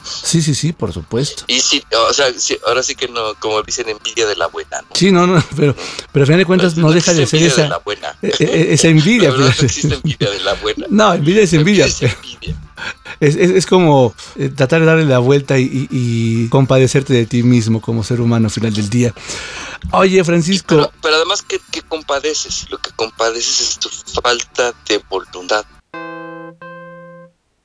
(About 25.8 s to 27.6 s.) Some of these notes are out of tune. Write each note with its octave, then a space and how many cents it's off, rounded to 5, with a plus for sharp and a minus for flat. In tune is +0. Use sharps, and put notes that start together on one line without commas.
E3 -5 C5 -15
E3 +35 C5 +0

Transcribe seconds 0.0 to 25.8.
Sí, sí, sí, por supuesto. Y sí, o sea, sí, ahora sí que no, como dicen, envidia de la buena, ¿no? Sí, no, no, pero, pero a fin de cuentas no deja de ser envidia de esa, la buena. e- e- esa envidia. Pues. no existe envidia de la buena. No, envidia es envidia. es envidia. Es, es- es como eh, tratar de darle la vuelta y, y- compadecerte de ti mismo como ser humano al final del día. Oye, Francisco, Pero, pero además que compadeces, lo que compadeces es tu falta de voluntad